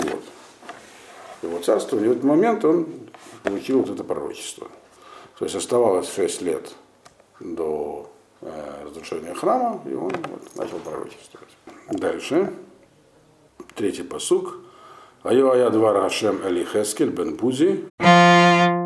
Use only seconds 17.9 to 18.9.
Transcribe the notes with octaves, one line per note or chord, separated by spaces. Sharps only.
F3 F4